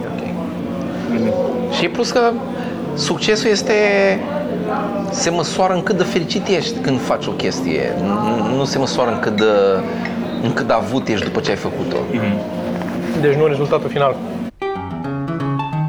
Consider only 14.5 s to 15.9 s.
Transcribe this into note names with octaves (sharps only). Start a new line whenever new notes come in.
G4
F#2
E2
C#3
E3
C#3
A5
D#3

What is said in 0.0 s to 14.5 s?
ok. Și plus că succesul este se măsoară în cât de fericit ești când faci o chestie. Nu, nu se măsoară în cât de, în cât de avut ești după ce ai făcut-o. Deci nu rezultatul final.